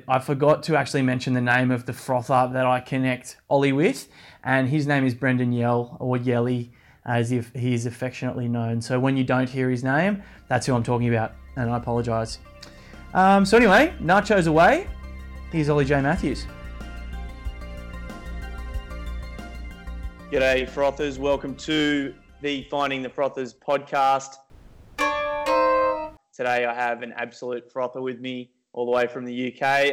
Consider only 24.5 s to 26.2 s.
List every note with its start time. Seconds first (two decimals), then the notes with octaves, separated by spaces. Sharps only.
24.99 D4 C#5
25.46 D#4 C5 E5